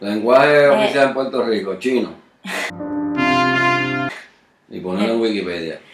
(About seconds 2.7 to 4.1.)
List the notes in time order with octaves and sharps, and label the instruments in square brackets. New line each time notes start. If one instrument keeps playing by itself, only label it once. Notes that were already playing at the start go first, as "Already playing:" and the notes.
Already playing: [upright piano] G2 F3
D4
[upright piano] C3 [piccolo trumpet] F4
[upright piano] C3 [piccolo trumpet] F4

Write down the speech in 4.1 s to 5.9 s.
y ponerlo en Wikipedia.